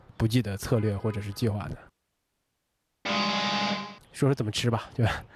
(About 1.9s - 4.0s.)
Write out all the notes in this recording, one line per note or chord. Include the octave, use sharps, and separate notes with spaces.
G2 G#3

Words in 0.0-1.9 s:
补给的策略或者是计划呢？